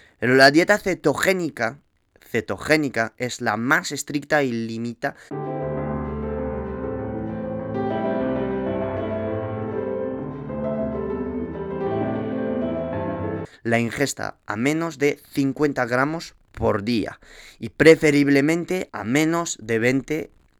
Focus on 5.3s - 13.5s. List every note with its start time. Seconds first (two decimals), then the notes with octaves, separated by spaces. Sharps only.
5.31 D3 G4
5.46 C4 E4
5.61 D2 G4
5.77 D2
5.92 C3
6.07 A3
6.22 C4 A4
6.38 C2
6.53 G3
6.68 C4
6.83 A2 A4
6.99 A2
7.14 E3
7.29 C4
7.44 A2
7.59 A2
7.74 C3 G4
7.90 G3 E4
8.05 C4 D4
8.21 C2
8.36 G3
8.50 C4
8.66 G2 E4
8.81 G2 D4
8.96 A3 E4
9.12 C4
9.27 A2
9.43 A2
9.57 C3 A4
9.67 A4
9.73 G3 C5
9.88 C4
10.03 C2
10.19 D3
10.34 A3
10.49 D2 C5
10.64 D2 E5
10.79 C3
10.94 G3 A4
11.10 E2 A4
11.25 E2
11.40 E3
11.55 G3
11.70 C4 C5
11.81 G4
11.86 A2 E4
12.01 C3 D4
12.16 A3
12.31 C4
12.47 E2
12.62 E3 E4
12.77 C4
12.93 G2
13.08 G2
13.23 E3 A4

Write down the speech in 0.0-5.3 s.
Pero la dieta cetogénica, cetogénica es la más estricta y limita